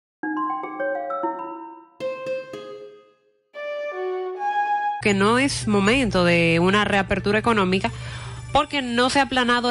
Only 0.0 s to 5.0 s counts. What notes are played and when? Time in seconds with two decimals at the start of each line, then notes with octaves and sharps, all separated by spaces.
0.23 D#4
0.37 C6
0.50 G5
0.63 G#4
0.80 C#5
0.95 F5
1.10 E6
1.23 E4
1.39 B5
2.00 C5
2.26 C5
2.53 G#4
3.55 D5
3.95 F#4
4.38 G#5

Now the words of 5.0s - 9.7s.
que no es momento de una reapertura económica porque no se ha aplanado